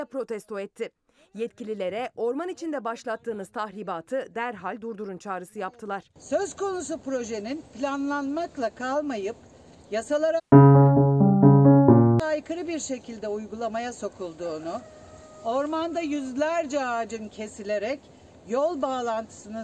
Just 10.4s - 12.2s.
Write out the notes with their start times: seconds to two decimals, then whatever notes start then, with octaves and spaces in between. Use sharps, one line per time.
10.52 C#3
10.74 C#4
10.96 C#3
11.20 G3
11.42 C#3
11.65 C#4
11.88 A#2